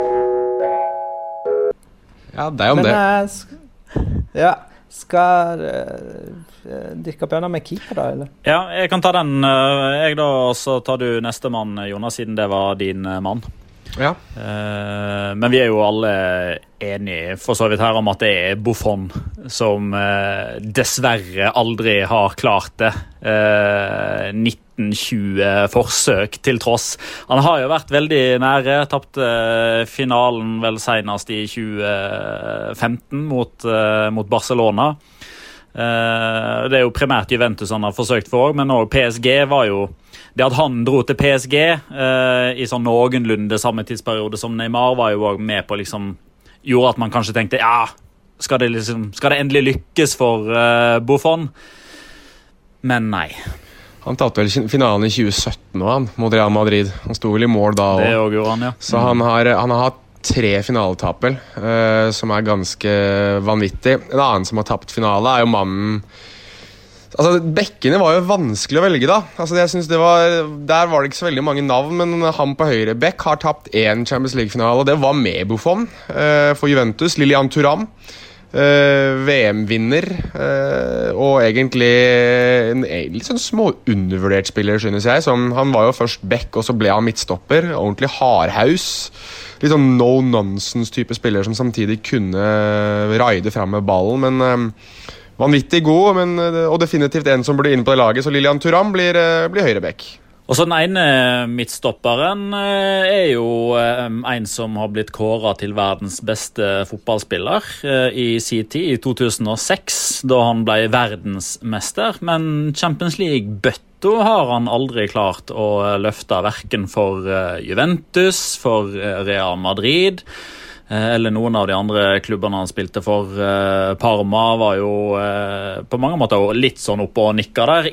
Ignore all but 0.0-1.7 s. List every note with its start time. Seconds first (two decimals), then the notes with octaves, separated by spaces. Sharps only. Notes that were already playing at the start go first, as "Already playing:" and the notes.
Already playing: F#4 B4 D#5 G#5
0.60 C#5 E5 G#5
1.45 G#4 B4 E5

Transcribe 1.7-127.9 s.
Ja, det er jo om Men det. eh, sk ja, skal uh, dere begynne med keeper, da? eller? Ja, jeg kan ta den, eh, jeg da, og så tar du nestemann, Jonas, siden det var din mann. Ja. Uh, men vi er jo alle enige for så vidt her om at det er Buffon som uh, dessverre aldri har klart det. Uh, 1920 forsøk til tross. Han har jo vært veldig nære. Tapte eh, finalen vel senest i 2015 mot, eh, mot Barcelona. Eh, det er jo primært Juventus han har forsøkt for, men òg PSG var jo Det at han dro til PSG eh, i sånn noenlunde samme tidsperiode som Neymar, var jo òg med på liksom Gjorde at man kanskje tenkte ja, skal det, liksom, skal det endelig lykkes for eh, Buffon? Men nei. Han tapte vel finalen i 2017 nå, han, mot Real Madrid. Han sto vel i mål da òg. ja. Så han har, han har hatt tre finaletap, eh, som er ganske vanvittig. En annen som har tapt finale, er jo mannen Altså, Bekkene var jo vanskelig å velge, da. Altså, jeg synes det var, Der var det ikke så veldig mange navn, men han på høyre bekk har tapt én Champions League-finale, og det var med Buffon eh, for Juventus. Lilian Turam. eh, VM-vinner, eh, og egentlig en en litt sånn småundervurdert spiller, synes jeg. Som, han var jo først back, og så ble han midtstopper. Ordentlig hardhaus. Litt sånn no nonsense-type spiller som samtidig kunne raide fram med ballen, men eh, Vanvittig god, men, eh, og definitivt en som burde inn på det laget, så Lilian Turam blir, eh, blir høyreback. Og så Den ene midtstopperen eh, er jo en som har blitt kåra til verdens beste fotballspiller i sin tid, i 2006, da han ble verdensmester. Men Champions League-bøtta har han aldri klart å løfte, verken for Juventus, for Real Madrid. Eh, eller noen av de andre klubbene han spilte for. Eh, Parma var jo eh, på mange måter litt sånn oppe og nikka der.